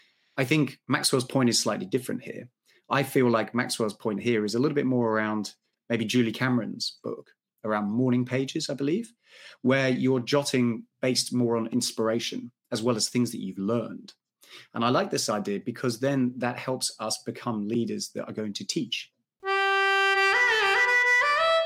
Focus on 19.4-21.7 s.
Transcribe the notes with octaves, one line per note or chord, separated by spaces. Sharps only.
G4
G4
B4
A4
G4
B4
B4
B4
D5
E5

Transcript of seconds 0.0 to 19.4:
I think Maxwell's point is slightly different here. I feel like Maxwell's point here is a little bit more around maybe Julie Cameron's book around morning pages, I believe, where you're jotting based more on inspiration as well as things that you've learned. And I like this idea because then that helps us become leaders that are going to teach,